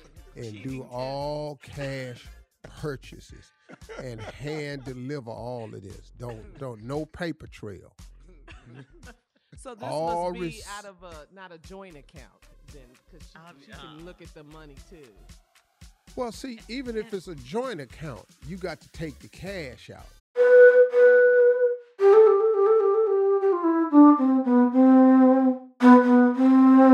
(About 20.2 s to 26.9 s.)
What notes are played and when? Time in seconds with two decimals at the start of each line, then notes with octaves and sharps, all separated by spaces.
20.37 B4
20.91 B4
22.00 G4
22.13 A4
22.27 G4
22.40 A4
22.54 G4
22.66 A4
22.80 G4
22.94 A4
23.07 G4
23.41 G4
23.52 F4
23.64 E4
23.91 D4
24.18 C4
24.45 B3
24.73 C4
25.81 B3
26.03 B3
26.36 C4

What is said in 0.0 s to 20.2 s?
and do all cash purchases and hand deliver all of this. Don't don't no paper trail. So this All must be rec- out of a not a joint account then, because she, she can look at the money too. Well, see, even if it's a joint account, you got to take the cash out.